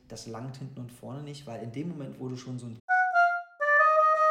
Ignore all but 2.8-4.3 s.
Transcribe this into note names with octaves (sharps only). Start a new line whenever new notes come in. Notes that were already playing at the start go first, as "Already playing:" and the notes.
F#5
F5
D5
D#5
D#5
D#5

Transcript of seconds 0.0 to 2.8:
das langt hinten und vorne nicht, weil in dem Moment, wo du schon so einen